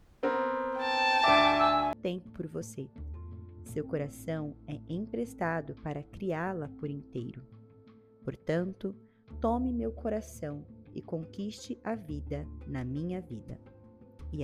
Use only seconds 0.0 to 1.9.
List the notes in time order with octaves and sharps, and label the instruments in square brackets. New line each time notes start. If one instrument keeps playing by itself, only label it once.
[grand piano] B3 C4 A#4
[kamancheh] G5 A5
[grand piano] D2 D4 E5 [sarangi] G#5 [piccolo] D6
[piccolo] E6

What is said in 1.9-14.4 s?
tempo por você. Seu coração é emprestado para criá-la por inteiro. Portanto, tome meu coração e conquiste a vida na minha vida. E